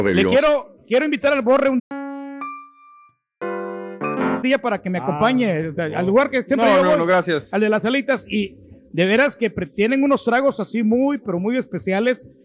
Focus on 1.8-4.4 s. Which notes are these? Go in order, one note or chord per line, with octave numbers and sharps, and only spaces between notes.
C#4
D6 D7
G3 F4 B4
D3 A3 F#4 C5 D6 D#7
F2 B2 G3 A3 C4